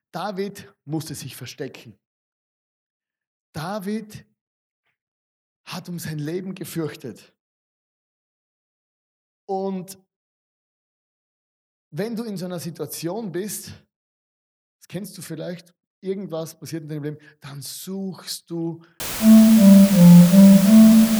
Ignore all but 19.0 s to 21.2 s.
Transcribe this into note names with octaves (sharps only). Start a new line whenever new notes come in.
A3
G3
F3
G3
A3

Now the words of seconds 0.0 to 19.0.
David musste sich verstecken. David hat um sein Leben gefürchtet. Und wenn du in so einer Situation bist, das kennst du vielleicht, irgendwas passiert in deinem Leben, dann suchst du